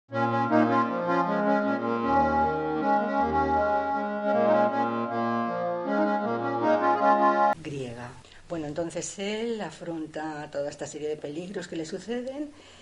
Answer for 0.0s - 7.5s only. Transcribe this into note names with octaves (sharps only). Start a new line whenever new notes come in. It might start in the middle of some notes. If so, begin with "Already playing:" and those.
A#2 C#4
C#4
A#2 A#3 D#4
C#4 F4
F3
C#4 F4
G#3 C#4
C#4
A#2 C#4
A#3
D#2 C#4
D#3
A#3
G#3 C#4
A#3
C#4
D#2 A#3
C#4
G#3
G#3
C#4
A#2 A#3
D#4
C#4
A#2 C#4
A#2 A#3
F3
G#3 C#4
D#4
C#4
A#2 A#3
C#4
G#3 A#3 D#4
C#4 F4
G#4
G#3 C#4 F4
C#4 F4